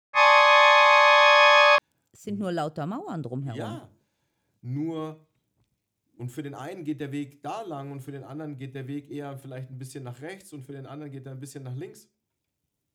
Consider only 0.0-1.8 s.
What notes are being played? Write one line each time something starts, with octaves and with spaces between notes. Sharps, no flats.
D5 G#5 A5 C6 C#6 D#6